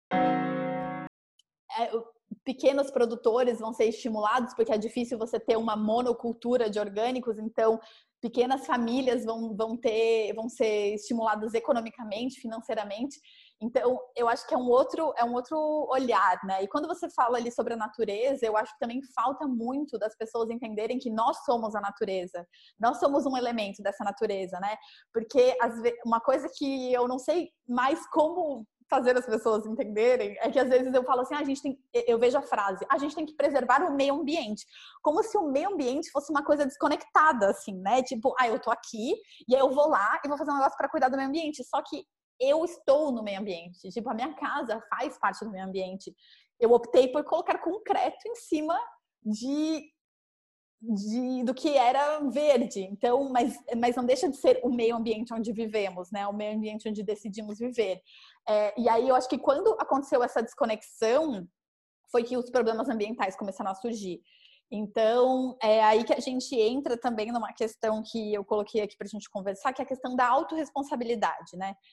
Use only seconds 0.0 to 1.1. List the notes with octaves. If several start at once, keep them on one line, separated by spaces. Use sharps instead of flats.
D#3 F#3 C4 F#4 C5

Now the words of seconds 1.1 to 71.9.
é, pequenos produtores vão ser estimulados, porque é difícil você ter uma monocultura de orgânicos, então pequenas famílias vão, vão ter, vão ser estimuladas economicamente, financeiramente. Então, eu acho que é um outro, é um outro olhar, né? E quando você fala ali sobre a natureza, eu acho que também falta muito das pessoas entenderem que nós somos a natureza. Nós somos um elemento dessa natureza, né? Porque uma coisa que eu não sei mais como fazer as pessoas entenderem é que às vezes eu falo assim, ah, a gente tem, eu vejo a frase, a gente tem que preservar o meio ambiente, como se o meio ambiente fosse uma coisa desconectada, assim, né? Tipo, ah, eu tô aqui e aí eu vou lá e vou fazer um negócio para cuidar do meio ambiente. Só que eu estou no meio ambiente, tipo, a minha casa faz parte do meio ambiente. Eu optei por colocar concreto em cima de de, do que era verde. Então, mas, mas não deixa de ser o meio ambiente onde vivemos, né? O meio ambiente onde decidimos viver. É, e aí eu acho que quando aconteceu essa desconexão, foi que os problemas ambientais começaram a surgir. Então, é aí que a gente entra também numa questão que eu coloquei aqui para a gente conversar, que é a questão da autorresponsabilidade, né?